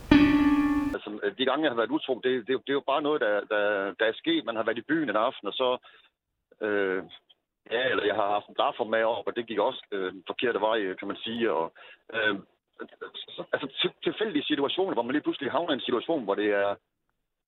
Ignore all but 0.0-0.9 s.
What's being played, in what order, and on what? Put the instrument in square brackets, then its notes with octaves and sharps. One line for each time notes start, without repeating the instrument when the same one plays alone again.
[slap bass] C#4 D4